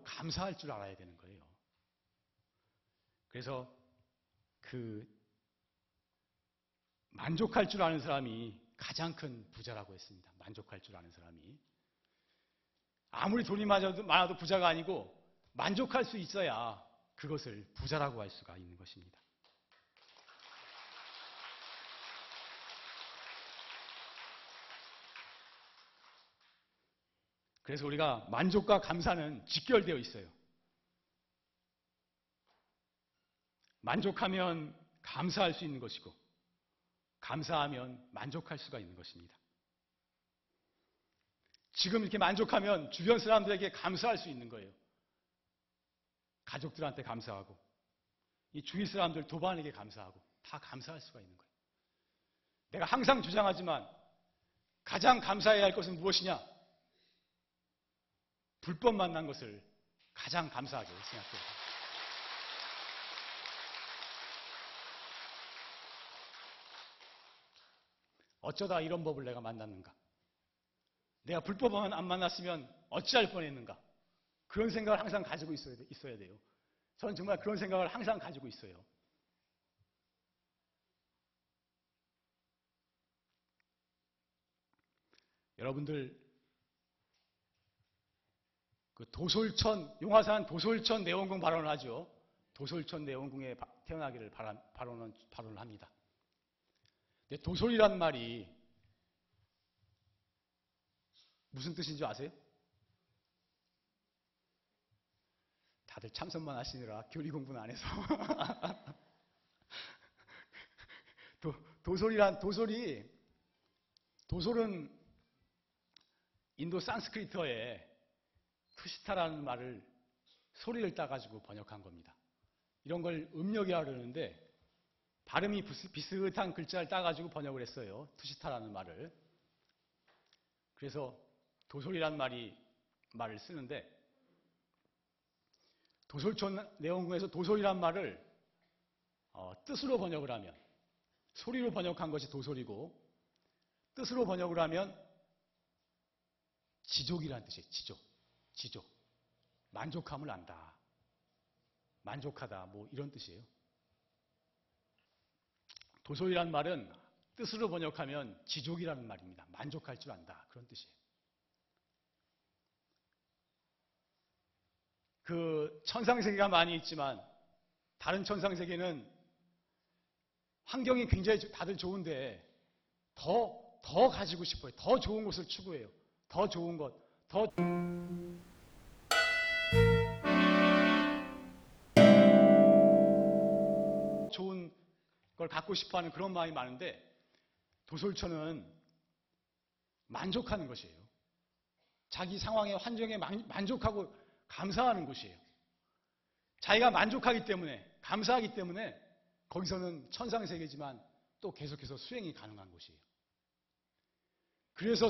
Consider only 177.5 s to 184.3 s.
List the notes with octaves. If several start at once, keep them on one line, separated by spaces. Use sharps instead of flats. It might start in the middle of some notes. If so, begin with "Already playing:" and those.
F3
E5 F#6
A1 A#4
F#3 A3 C4 D4 F#4
D3 G3 G#3 C4 E4 E5